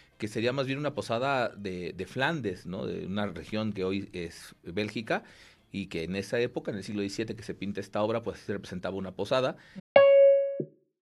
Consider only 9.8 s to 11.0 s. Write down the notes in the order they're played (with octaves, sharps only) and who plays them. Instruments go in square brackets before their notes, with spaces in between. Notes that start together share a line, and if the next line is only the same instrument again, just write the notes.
[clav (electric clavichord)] C#5